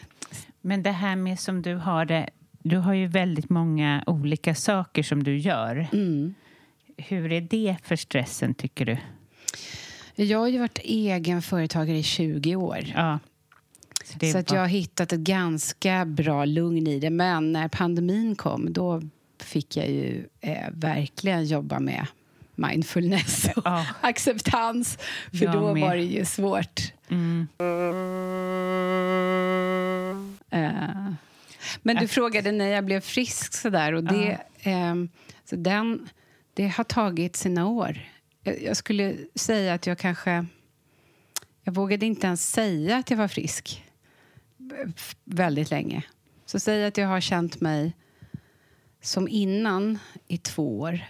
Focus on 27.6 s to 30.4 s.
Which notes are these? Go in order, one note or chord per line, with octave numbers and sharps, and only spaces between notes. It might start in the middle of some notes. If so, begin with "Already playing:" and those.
Already playing: F3
F#3
G3